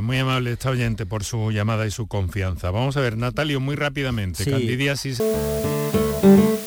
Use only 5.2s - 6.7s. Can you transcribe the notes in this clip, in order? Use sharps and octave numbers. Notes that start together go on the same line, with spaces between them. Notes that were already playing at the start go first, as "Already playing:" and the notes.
Already playing: A3
D2
D3
D2 A3
D3 G3
A3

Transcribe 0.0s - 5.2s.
muy amable esta oyente por su llamada y su confianza. Vamos a ver, Natalio, muy rápidamente. Sí. Candidiasis,